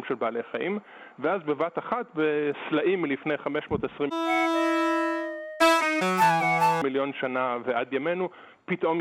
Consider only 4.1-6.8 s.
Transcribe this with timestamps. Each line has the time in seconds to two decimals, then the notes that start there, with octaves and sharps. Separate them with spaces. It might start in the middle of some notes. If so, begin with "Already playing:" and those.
Already playing: E4
4.27 F#5
4.53 D#5
5.61 E4
5.81 D#4
6.01 F#3
6.19 E3 A5
6.30 G#5
6.41 E3 F#5
6.60 A5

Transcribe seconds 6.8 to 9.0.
מיליון שנה ועד ימינו, פתאום